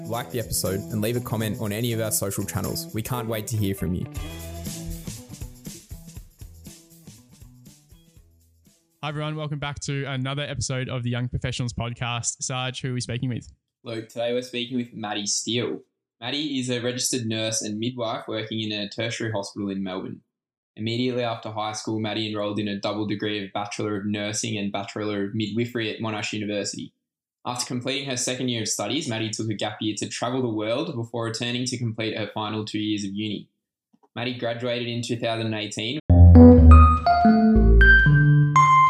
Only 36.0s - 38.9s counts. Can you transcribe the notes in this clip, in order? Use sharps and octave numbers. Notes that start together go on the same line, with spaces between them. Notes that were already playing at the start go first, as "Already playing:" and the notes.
F2
B3
D#2
D#6
F5
A3
A1
G6
D3
C6